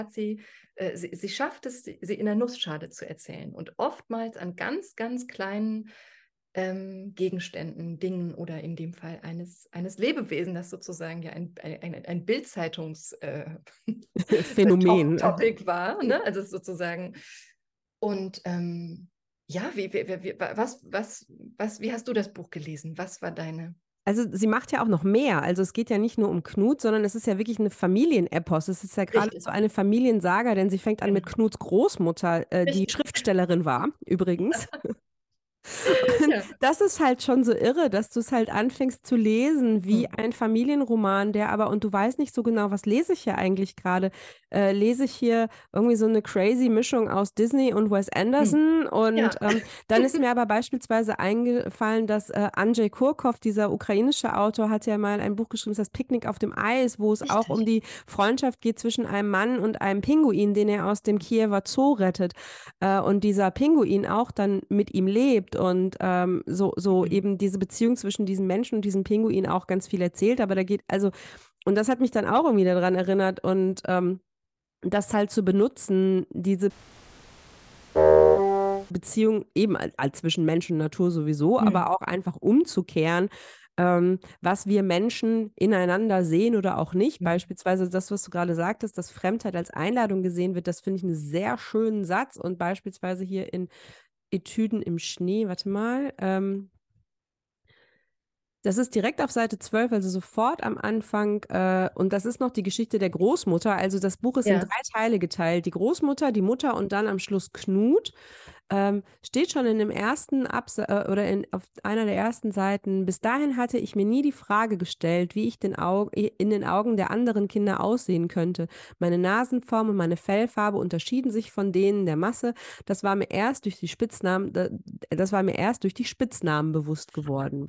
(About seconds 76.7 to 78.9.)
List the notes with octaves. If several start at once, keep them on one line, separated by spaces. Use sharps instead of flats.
D#2
G3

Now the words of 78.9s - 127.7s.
Beziehung eben als, als zwischen Mensch und Natur sowieso, mhm. aber auch einfach umzukehren, ähm, was wir Menschen ineinander sehen oder auch nicht. Mhm. Beispielsweise das, was du gerade sagtest, dass Fremdheit als Einladung gesehen wird, das finde ich einen sehr schönen Satz. Und beispielsweise hier in Etüden im Schnee, warte mal, ähm, das ist direkt auf Seite 12, also sofort am Anfang. Äh, und das ist noch die Geschichte der Großmutter. Also das Buch ist ja. in drei Teile geteilt. Die Großmutter, die Mutter und dann am Schluss Knut ähm, steht schon in dem ersten Absatz äh, oder in, auf einer der ersten Seiten. Bis dahin hatte ich mir nie die Frage gestellt, wie ich den Aug in den Augen der anderen Kinder aussehen könnte. Meine Nasenform und meine Fellfarbe unterschieden sich von denen der Masse. Das war mir erst durch die Spitznamen, das war mir erst durch die Spitznamen bewusst geworden,